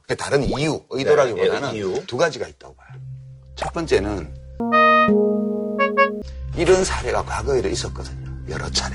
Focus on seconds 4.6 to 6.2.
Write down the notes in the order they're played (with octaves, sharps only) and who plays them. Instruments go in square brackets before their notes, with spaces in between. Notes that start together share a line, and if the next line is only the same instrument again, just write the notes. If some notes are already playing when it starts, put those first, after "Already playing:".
Already playing: [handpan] A#3
[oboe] D#5
[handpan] G#3
[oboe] C#5
C#5